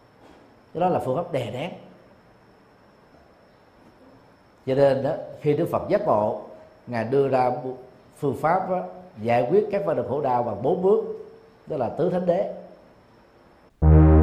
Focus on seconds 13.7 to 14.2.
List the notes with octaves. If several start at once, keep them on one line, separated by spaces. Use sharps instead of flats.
D#2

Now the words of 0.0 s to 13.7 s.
Cái đó là phương pháp đè nén. Cho nên đó khi đức phật giác ngộ ngài đưa ra phương pháp đó, giải quyết các vấn đề khổ đau bằng bốn bước. Đó là tứ thánh đế